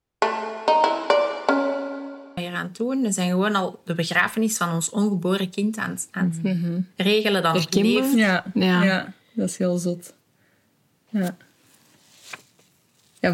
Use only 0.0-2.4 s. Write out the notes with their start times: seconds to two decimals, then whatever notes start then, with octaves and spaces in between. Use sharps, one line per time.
0.22 A3
0.68 D#4
0.84 E4
1.10 D5
1.49 C#4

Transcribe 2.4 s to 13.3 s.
hier aan het doen. We zijn gewoon al de begrafenis van ons ongeboren kind aan, het- aan het regelen dat nog Herkenbaar. leeft. Ja, Ja. ja. dat is heel zot. Ja. ja,